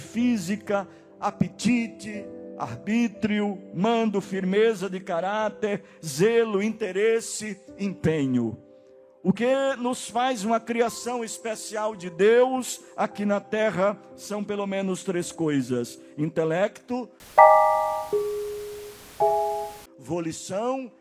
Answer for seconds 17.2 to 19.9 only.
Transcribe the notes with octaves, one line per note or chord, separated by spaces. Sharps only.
D#5 G5 G#5 A#5 D6 B6
G#4
G#4 E5 G#5